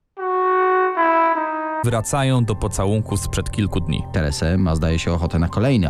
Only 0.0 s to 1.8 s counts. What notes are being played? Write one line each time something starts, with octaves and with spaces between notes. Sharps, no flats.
F#4
E4
D#4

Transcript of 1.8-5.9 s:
wracają do pocałunku sprzed kilku dni. Teresę ma zdaje się ochotę na kolejny,